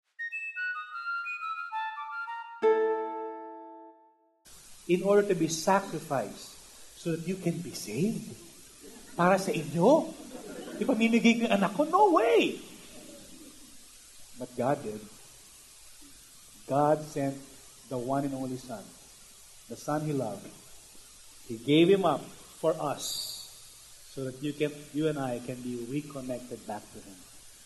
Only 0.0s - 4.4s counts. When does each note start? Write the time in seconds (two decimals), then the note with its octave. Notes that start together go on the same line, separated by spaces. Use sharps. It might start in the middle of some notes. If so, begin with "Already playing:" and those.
0.19 A#6
0.32 E7
0.56 F#6
0.75 D#6
0.93 F6
1.25 D#7
1.41 E6
1.56 F6
1.72 A5
1.96 D6
2.11 F6
2.27 A#5
2.62 E4 A4